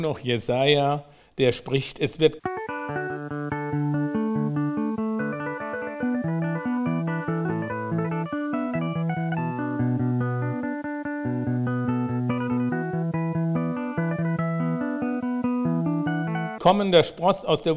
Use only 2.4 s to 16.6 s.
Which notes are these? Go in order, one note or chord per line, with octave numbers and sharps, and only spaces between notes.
F#4
A4
D4 B4
D3
F#4
D3
D3
D3 A4
D3
D4
A3
D3
D4
A3
A3
D3 B4
D5
D4
B4
A3 D5
B4
D4
D5
B3 B4
D5
E3 B4
D4 D5
B4
B3
E3 D5
D4 B4
E3 A4
F#4
A2 A4
D5
A2 B4
E3
A4
B4
D4 A4
D5
D4
B3 E5
E3 E5
D5
E3
F#5
E3
F#5
B2 A5
D4
B2
B2
B3
D4
D4
D4
D4
B2
B2
B3
B2 A4
B2
B3 D5
B4
B2 A4
B4
E3 F#4
E3
E3 B4
E3
B3 D5
D4
E3 B4
D5
E3
B4
E3 E5
B3
D4
B3
B3
B3
E3
D4
E3 F#5
A3
F#5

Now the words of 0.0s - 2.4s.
noch Jesaja, der spricht: Es wird